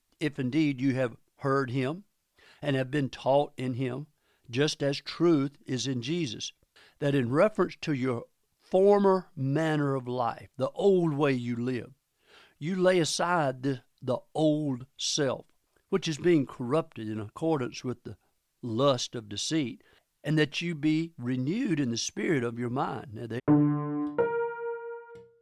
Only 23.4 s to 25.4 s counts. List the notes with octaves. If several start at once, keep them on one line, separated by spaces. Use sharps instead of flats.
D3
A#4